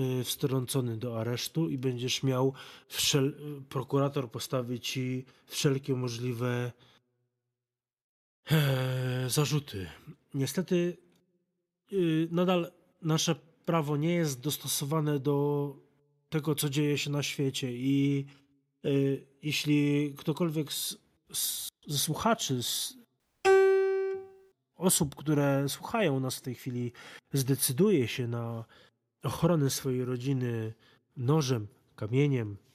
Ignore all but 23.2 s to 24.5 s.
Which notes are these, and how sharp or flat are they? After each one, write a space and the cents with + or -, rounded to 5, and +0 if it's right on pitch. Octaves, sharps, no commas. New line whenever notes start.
G4 -30